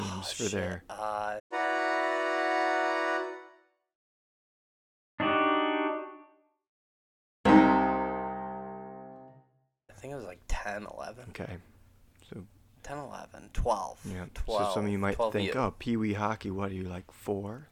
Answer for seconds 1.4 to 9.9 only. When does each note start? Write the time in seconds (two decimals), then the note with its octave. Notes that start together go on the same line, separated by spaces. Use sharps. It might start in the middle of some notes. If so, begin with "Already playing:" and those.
1.52 E4 F#4 B4 D5 F#5 A#5
5.20 D4 D#4 F#4 G4
7.45 C2 C3 D#4